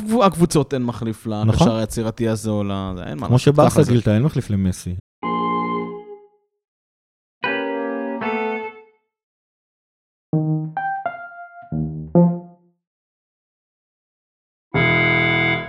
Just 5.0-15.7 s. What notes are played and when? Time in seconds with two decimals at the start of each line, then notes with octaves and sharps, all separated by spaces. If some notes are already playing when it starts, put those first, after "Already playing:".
5.23 A#1 G#4 C6
7.44 A#3 C#4 G4 B4
8.21 A3 B3 A4
10.33 D#3
10.77 G5
11.06 F5
11.72 D#2
12.15 F3
14.74 E1 E4 F5 F#5